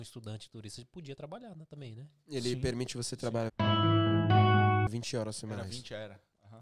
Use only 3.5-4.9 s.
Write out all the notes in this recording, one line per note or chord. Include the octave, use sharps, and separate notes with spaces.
G#2 E4
E3
G#2
G#2 F#4
G#2